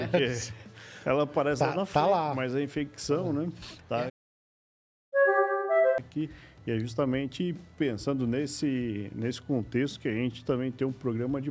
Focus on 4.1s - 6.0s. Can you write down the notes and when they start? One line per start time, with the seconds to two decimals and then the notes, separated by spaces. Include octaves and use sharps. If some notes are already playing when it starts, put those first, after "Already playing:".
5.14 C#5
5.27 G4
5.42 G4
5.69 E5
5.84 C5